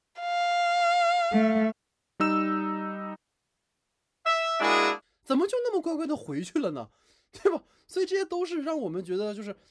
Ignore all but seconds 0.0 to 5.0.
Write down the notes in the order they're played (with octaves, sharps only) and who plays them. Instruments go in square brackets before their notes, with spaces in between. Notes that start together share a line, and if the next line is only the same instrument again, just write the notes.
[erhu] F5
[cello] A3
[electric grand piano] G3 D#4 E6 E7
[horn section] E5
G#3 A#3 D4 E4 F#4 G#4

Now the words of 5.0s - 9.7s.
怎么就那么乖乖的回去了呢？对吧？所以这些都是让我们觉得，就是